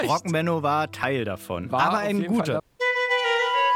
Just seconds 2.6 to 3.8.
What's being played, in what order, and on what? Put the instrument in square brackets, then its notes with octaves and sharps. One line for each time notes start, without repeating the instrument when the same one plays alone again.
[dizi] B4
B4
[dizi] B4 [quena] G5
[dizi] A#4
[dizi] B4 [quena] B5
[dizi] C#5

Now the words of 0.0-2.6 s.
Und Brockenbenno war Teil davon. War aber ein guter.